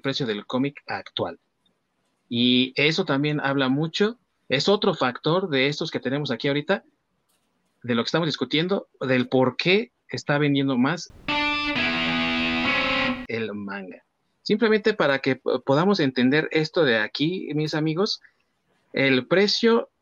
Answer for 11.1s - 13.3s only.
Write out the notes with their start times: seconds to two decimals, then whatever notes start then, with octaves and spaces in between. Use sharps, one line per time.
11.29 D4 D5
11.76 B3 E4
12.65 C4 C#4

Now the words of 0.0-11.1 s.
precio del cómic actual. Y eso también habla mucho, es otro factor de estos que tenemos aquí ahorita, de lo que estamos discutiendo, del por qué está vendiendo más